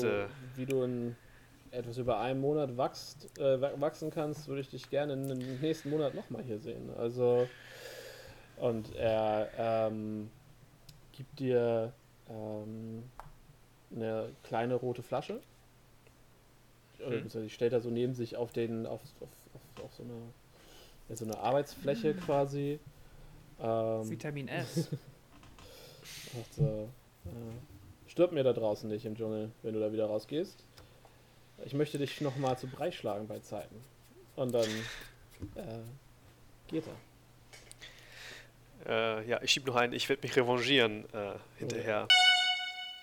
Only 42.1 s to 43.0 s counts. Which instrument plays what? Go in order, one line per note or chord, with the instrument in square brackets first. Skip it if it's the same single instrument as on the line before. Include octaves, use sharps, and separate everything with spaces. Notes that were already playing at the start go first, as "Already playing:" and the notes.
Already playing: [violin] F#5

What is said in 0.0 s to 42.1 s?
du, äh, wie du in etwas über einem Monat wachst, äh, wachsen kannst, würde ich dich gerne in den nächsten Monat nochmal hier sehen. Also, und er ähm, gibt dir ähm, eine kleine rote Flasche. Hm. die stellt er so neben sich auf den, auf, auf, auf, auf so eine ja, so eine Arbeitsfläche hm. quasi. Ähm, Vitamin S. so, äh, stirbt mir da draußen nicht im Dschungel, wenn du da wieder rausgehst. Ich möchte dich nochmal zu Brei schlagen bei Zeiten. Und dann äh, geht er. Äh, ja, ich schieb noch einen, ich werde mich revanchieren äh, hinterher,